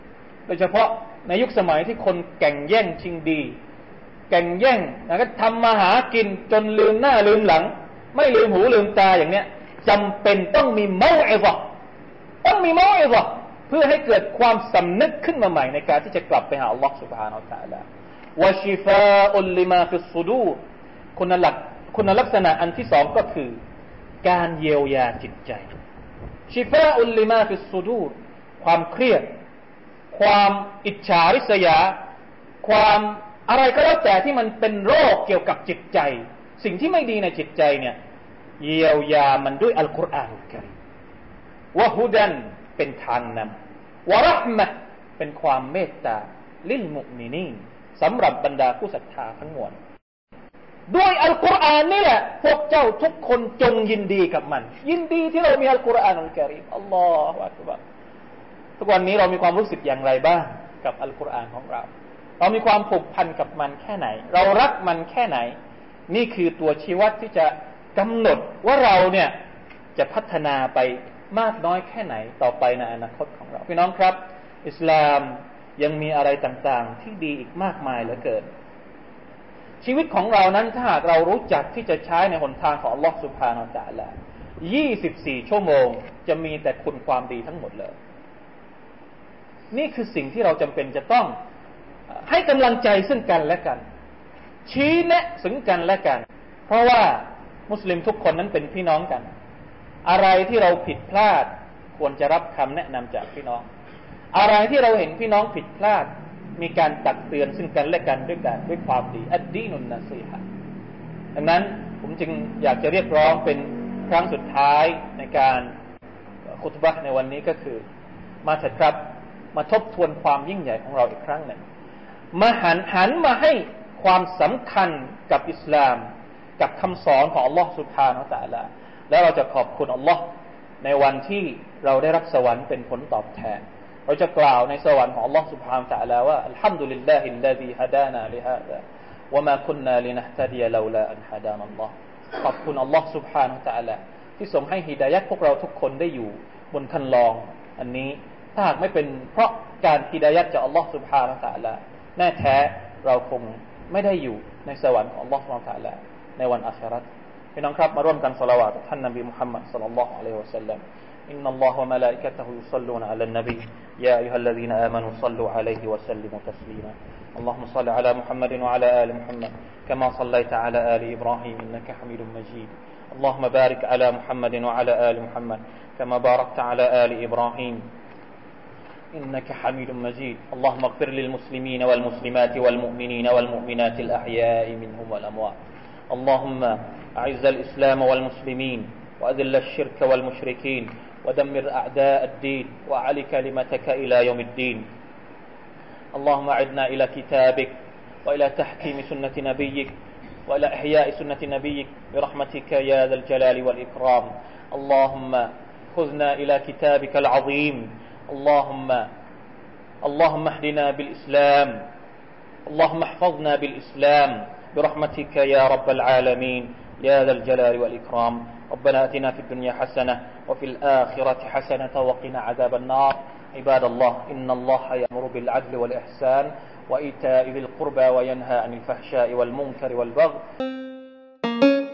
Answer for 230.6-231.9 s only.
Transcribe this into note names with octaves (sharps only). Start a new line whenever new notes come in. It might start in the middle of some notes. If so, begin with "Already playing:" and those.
Already playing: C4
A#3
C#4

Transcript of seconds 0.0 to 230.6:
โดยเฉพาะในยุคสมัยที่คนแก่งแย่งชิงดีแก่งแย่งแล้วก็ทำมาหากินจนลืมหน้าลืมหลังไม่ลืมหูลืมตาอย่างเนี้ยจำเป็นต้องมีเมาเอวะ ต้องมีموعظة เพื่อให้เกิดความสำนึกขึ้นมาใหม่ในการที่จะกลับไปหาอัลลอฮฺسبحانه وتعالى وشفاء لما في الصدور คุณลักคุณลักษณะอันที่สองก็คือการเยียวยาจิตใจ شفاء لما في الصدور ความเครียดความอิจฉาริษยาความอะไรก็แล้วแต่ที่มันเป็นโรคเกี่ยวกับจิตใจสิ่งที่ไม่ดีในจิตใจเนี่ยเยียวยามันด้วยอัลกุรอานกันวะฮุดันเป็นทางนำวะรหมะเป็นความเมตตาลิลมุมินีนสำหรับบรรดาผู้ศรัทธาทั้งมวลด้วยอัลกุรอานนี่แหละพวกเจ้าทุกคนจงยินดีกับมัน ยินดีที่เรามีอัลกุรอานอัลกิริมอัลลอฮฺวะตุบทุกวันนี้เรามีความรู้สึกอย่างไรบ้างกับอัลกุรอานของเราเรามีความผูกพันกับมันแค่ไหน เรารักมันแค่ไหนนี่คือตัวชี้วัดที่จะกำหนดว่าเราเนี่ยจะพัฒนาไปมากน้อยแค่ไหนต่อไปในอนาคตของเราพี่น้องครับอิสลามยังมีอะไรต่างๆ ที่ดีอีกมากมายเหลือเกินชีวิตของเรานั้นถ้าหากเรารู้จักที่จะใช้ในหนทางของลอสุภานาจาละ 24 ชั่วโมง จะมีแต่คุณความดีทั้งหมดเลยนี่คือสิ่งที่เราจำเป็นจะต้องให้กำลังใจซึ่งกันและกันชี้แนะซึ่งกันและกันเพราะว่ามุสลิมทุกคนนั้นเป็นพี่น้องกันอะไรที่เราผิดพลาดควรจะรับคำแนะนำจากพี่น้องอะไรที่เราเห็นพี่น้องผิดพลาดมีการตักเตือนซึ่งกันและกันด้วยกันด้วยความดีอัดดีนุนนาซีฮะดังนั้นผมจึงอยากจะเรียกร้องเป็นครั้งสุดท้ายในการคุตบะในวันนี้ก็คือมาเถิดครับมาทบทวนความยิ่งใหญ่ของเราอีกครั้งหนึ่งมาหันหันมาให้ความสำคัญกับอิสลามกับคำสอนของอัลลอฮ์สุบฮานาอัลลอฮ์แล้วเราจะขอบคุณอัลลอฮ์ในวันที่เราได้รับสวรรค์เป็นผลตอบแทน เราจะกล่าวในสวรรค์ของ Allah سبحانه และ تعالى ว่าอัลฮัมดุลิลลาฮิลลาฮิฮะดานาลิฮะดา วะมาคุนนาลินะฮตดียลาลาอันฮะดานอัลลอฮ์ ขอบคุณ Allah سبحانه และ تعالى ที่ทรงให้ฮิดายัดพวกเราทุกคนได้อยู่บนคันลองอันนี้ถ้าหากไม่เป็นเพราะ การฮิดายัดจาก Allah سبحانه และ تعالى แน่แท้เราคงไม่ได้อยู่ ในสวรรค์ของ Allah سبحانه และ تعالى ในวันอาคราตพี่น้องครับมาร่วมกันสละวาตท่านนบีมุฮัมมัดสัลลัลลอฮุอะลัยฮิวะสัลลัม إن الله وملائكته يصلون على النبي يا أيها الذين آمنوا صلوا عليه وسلموا تسليما اللهم صل على محمد وعلى آل محمد كما صليت على آل إبراهيم إنك حميد مجيد اللهم بارك على محمد وعلى آل محمد كما باركت على آل إبراهيم إنك حميد مجيد. اللهم اغفر للمسلمين والمسلمات والمؤمنين والمؤمنات الأحياء منهم والأموات. اللهم أعز الإسلام والمسلمين وأذل الشرك والمشركين ودمر أعداء الدين وأعل كلمتك إلى يوم الدين. اللهم أعدنا إلى كتابك وإلى تحكيم سنة نبيك وإلى إحياء سنة نبيك برحمتك يا ذا الجلال والإكرام. اللهم خذنا إلى كتابك العظيم اللهم اللهم اهدنا بالإسلام اللهم احفظنا بالإسلام برحمتك يا رب العالمين يا ذا الجلال والإكرام. ربنا آتنا في الدنيا حسنة وفي الآخرة حسنة وقنا عذاب النار. عباد الله إن الله يأمر بالعدل والإحسان وإيتاء ذي القربى وينهى عن الفحشاء والمنكر والبغي